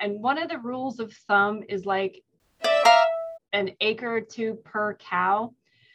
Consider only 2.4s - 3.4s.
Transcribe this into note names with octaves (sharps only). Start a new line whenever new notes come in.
D5 E5
F5 A#5 D6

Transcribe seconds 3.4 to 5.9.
an acre or two per cow.